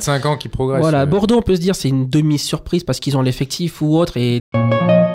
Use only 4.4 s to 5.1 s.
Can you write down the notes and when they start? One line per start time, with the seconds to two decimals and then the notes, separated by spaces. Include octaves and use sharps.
4.54 A#2 C#5
4.72 C#5
4.80 F3
4.89 D#5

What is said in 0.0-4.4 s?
4-5 ans qu'ils progressent. Voilà. Bordeaux, on peut se dire c'est une demi-surprise parce qu'ils ont l'effectif ou autre et